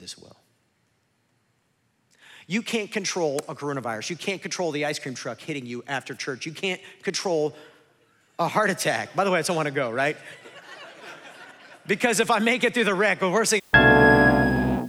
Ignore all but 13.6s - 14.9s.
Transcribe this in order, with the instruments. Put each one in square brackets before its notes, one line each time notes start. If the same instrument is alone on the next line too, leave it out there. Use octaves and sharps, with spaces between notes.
[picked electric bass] C2 B2 [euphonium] D3 [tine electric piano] A3 F5 A5 [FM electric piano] G#6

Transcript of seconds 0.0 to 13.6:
this well? You can't control a coronavirus. You can't control the ice cream truck hitting you after church. You can't control a heart attack. By the way, I don't want to go, right? because if I make it through the wreck, the worst thing